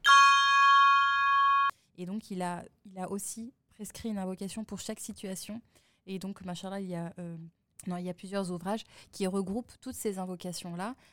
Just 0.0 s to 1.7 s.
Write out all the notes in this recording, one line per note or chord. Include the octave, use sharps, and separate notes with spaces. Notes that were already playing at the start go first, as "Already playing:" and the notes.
C#6 F6 G#6 G7